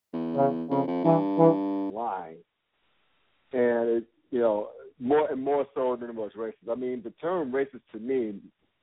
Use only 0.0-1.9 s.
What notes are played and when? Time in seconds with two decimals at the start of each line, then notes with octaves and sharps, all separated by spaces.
0.13 E2
0.36 C#3
0.70 F2 C#3
0.87 F2
1.04 G2 E3
1.39 E3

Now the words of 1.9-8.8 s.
line, and it, you know, more and more so than it was racist. I mean, the term racist to me